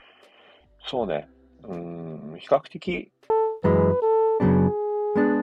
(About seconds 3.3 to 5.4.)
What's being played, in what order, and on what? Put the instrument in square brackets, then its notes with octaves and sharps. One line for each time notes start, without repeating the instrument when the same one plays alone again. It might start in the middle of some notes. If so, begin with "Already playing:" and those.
Already playing: [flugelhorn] A4
[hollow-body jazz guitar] F#2 E3 G#3 [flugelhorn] B4
[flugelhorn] A4
[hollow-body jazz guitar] F#2 C#3 F#3 B3 D4 [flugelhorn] G#4
[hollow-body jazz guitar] G#3 B3 D4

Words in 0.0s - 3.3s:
そうね。うん、比較的、